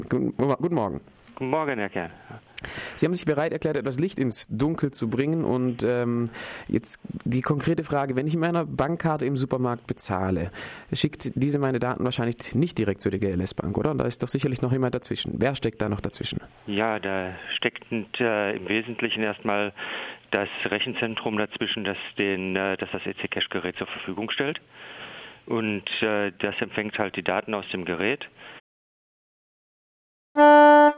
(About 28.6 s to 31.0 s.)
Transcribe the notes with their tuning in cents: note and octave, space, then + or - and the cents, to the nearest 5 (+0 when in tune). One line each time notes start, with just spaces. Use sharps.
D4 +10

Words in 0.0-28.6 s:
Guten, guten Morgen. Guten Morgen, Herr Kern. Sie haben sich bereit erklärt, etwas Licht ins Dunkel zu bringen. Und ähm, jetzt die konkrete Frage, wenn ich mit meiner Bankkarte im Supermarkt bezahle, schickt diese meine Daten wahrscheinlich nicht direkt zu der GLS Bank, oder? Und da ist doch sicherlich noch jemand dazwischen. Wer steckt da noch dazwischen? Ja, da steckt äh, im Wesentlichen erstmal das Rechenzentrum dazwischen, das, den, äh, das das EC-Cache-Gerät zur Verfügung stellt. Und äh, das empfängt halt die Daten aus dem Gerät